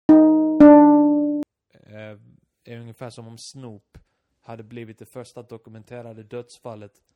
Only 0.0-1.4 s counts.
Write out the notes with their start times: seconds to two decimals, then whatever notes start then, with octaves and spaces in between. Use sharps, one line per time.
0.09 D#4
0.60 D4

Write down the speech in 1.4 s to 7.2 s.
eh, är ungefär som om Snoop hade blivit det första dokumenterade dödsfallet